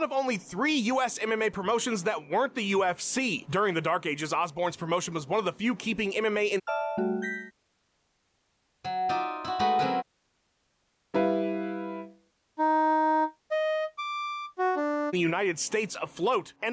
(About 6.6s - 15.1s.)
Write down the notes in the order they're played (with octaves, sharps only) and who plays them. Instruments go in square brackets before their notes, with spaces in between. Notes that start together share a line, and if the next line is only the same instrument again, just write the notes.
[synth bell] D5 E5 A5 F6
G3 A3 F#4
G6 A#6 B6
[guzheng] F#3
D#4 F4 D5 E5
E4 F#4
G#3 A3 D#4 F#4 B4 B5
F#3 C4 C#4 E4 A#4 B4
[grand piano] G3 E4 B4 F5
[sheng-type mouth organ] D#4
D#5
D6
F#4
D4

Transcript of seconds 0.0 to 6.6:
of only three US MMA promotions that weren't the UFC. During the Dark Ages, Osborne's promotion was one of the few keeping MMA in